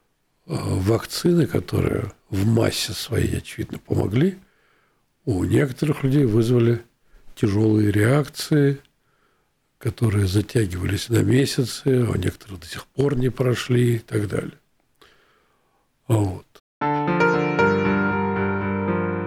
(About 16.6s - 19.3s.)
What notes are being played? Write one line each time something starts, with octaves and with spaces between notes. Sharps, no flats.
D3 A4
F3
A#4
D3
G2 A#4
G2
G2
G2
G2
F3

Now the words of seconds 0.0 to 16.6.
а, вакцины, которые в массе своей, очевидно, помогли, у некоторых людей вызвали тяжелые реакции, которые затягивались на месяцы, а у некоторых до сих пор не прошли и так далее. Вот.